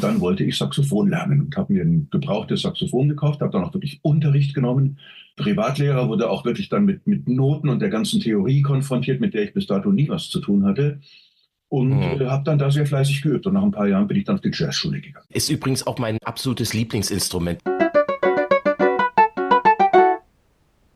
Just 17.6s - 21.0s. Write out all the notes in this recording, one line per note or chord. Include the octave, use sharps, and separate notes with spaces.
C#4 F#4
E4 E5
D4 D5
C#5
C#4 F#4 B4 C#5
D4 D5
C#5
D4 D5
C#4 D4 F#4 B4 D5
B4 B5
A4 A5
C#4 F#4
B4 B5
A4 A5
G4 G5
E4 F#4 A4 F#5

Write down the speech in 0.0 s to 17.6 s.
dann wollte ich Saxophon lernen und habe mir ein gebrauchtes Saxophon gekauft, habe dann auch wirklich Unterricht genommen. Privatlehrer wurde auch wirklich dann mit, mit Noten und der ganzen Theorie konfrontiert, mit der ich bis dato nie was zu tun hatte und mhm. äh, habe dann da sehr fleißig geübt. Und nach ein paar Jahren bin ich dann auf die Jazzschule gegangen. Ist übrigens auch mein absolutes Lieblingsinstrument,